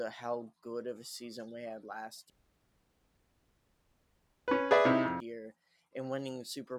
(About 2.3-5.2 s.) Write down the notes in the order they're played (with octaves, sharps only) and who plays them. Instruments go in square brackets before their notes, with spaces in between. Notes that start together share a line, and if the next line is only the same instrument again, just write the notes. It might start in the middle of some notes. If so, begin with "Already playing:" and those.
[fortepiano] C#4 B4
G#4 B4 D5 E5
C3 D#4 E4
F2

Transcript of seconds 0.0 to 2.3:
of how good of a season we had last